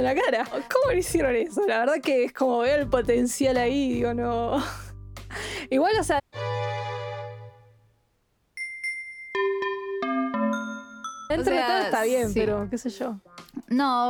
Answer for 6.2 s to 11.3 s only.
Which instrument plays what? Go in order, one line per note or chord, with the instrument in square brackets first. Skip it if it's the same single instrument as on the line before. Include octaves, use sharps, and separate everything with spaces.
[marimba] A2 [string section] G#4 B4 D5
[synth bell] C7
C7
G4
G4
C4
A3
F6
E6